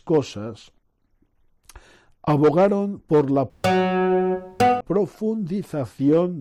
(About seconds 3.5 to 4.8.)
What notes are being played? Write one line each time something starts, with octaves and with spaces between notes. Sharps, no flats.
F#3
B3